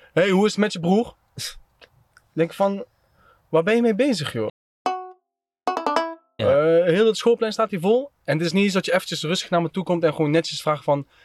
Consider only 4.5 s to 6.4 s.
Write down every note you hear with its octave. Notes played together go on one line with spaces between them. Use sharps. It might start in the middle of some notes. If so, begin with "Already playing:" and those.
F#4
F#4
E4
D4
E4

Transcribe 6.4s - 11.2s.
Ja. Eh, heel het schoolplein staat hier vol. En het is niet eens dat je eventjes rustig naar me toe komt en gewoon netjes vraagt van,